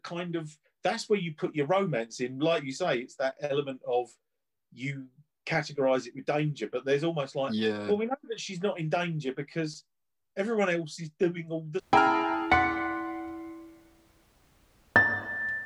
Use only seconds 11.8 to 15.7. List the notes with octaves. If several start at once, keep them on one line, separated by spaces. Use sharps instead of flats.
E4 G#4 G5 A5 A#5 F6
D5 F#5 C6 B6 C#7
A6